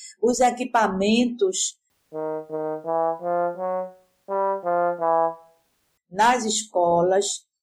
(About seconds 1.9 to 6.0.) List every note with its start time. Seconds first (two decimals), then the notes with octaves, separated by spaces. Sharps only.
2.13 D#3
2.50 D#3
2.85 E3
3.22 F3
3.57 F#3
4.29 G3
4.64 F3
5.01 E3